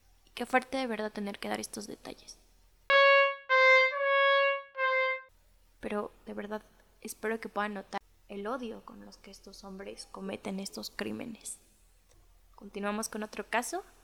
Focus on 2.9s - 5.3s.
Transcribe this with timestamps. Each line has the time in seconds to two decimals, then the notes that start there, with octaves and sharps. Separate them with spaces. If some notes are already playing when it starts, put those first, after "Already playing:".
Already playing: C#5
3.50 C5
3.93 C#5
4.77 C5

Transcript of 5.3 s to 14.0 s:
Pero de verdad espero que puedan notar el odio con los que estos hombres cometen estos crímenes. Continuamos con otro caso,